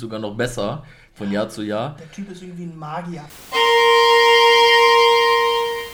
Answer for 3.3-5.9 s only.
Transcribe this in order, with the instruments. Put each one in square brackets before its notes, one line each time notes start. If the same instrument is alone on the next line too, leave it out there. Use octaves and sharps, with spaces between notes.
[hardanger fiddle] A#4 C6